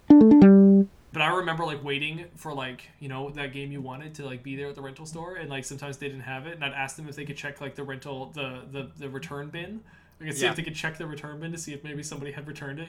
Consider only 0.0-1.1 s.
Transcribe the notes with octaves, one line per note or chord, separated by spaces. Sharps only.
D4
A3
D4
G3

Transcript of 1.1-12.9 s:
But I remember like waiting for like you know that game you wanted to like be there at the rental store, and like sometimes they didn't have it, and I'd ask them if they could check like the rental the the, the return bin. I could see Yeah. if they could check the return bin to see if maybe somebody had returned it.